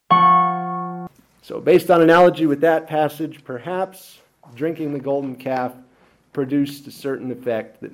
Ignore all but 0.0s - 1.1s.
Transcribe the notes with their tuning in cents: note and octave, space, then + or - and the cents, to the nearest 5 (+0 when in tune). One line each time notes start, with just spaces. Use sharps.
F3 +5 F#5 +0 C#6 -15